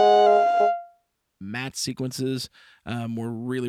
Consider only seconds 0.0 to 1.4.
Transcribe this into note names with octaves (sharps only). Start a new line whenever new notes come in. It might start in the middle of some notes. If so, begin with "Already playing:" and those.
Already playing: G#3 F#5
F5
G#3